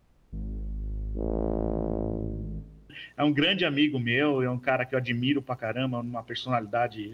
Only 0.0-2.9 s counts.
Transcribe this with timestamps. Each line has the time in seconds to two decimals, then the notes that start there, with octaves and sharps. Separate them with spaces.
0.32 G#1
1.16 A1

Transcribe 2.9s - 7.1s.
É um grande amigo meu, é um cara que eu admiro pra caramba, uma personalidade,